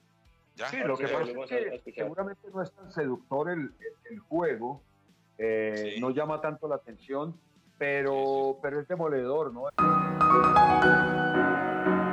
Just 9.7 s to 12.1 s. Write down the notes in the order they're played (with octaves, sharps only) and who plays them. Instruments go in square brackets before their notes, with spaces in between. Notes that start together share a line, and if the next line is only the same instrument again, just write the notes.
[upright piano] F#2 D#3 B3 [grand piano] D#6
[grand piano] D#6
[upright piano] D#3 F#3 B3 F#4 [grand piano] C#6
[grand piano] D#6
G#5
F#5
[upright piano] D#3 F#3 B3 F#4 [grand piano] F#6
[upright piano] F#1 F#2 F#3 D#4 F#4
F#1 F#2 F#3 D#4 F#4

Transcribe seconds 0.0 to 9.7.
lo que pasa es que seguramente no es tan seductor el, el juego, eh, no llama tanto la atención, pero, pero es demoledor, ¿no?